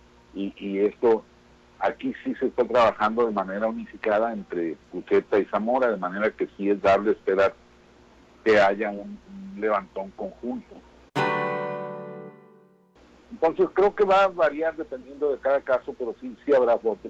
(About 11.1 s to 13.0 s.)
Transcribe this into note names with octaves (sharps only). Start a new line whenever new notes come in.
D3 F#3 G3 A3 B4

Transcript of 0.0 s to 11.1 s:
y, y esto aquí sí se está trabajando de manera unificada entre Pucheta y Zamora, de manera que sí es darle esperar que haya un, levantón conjunto.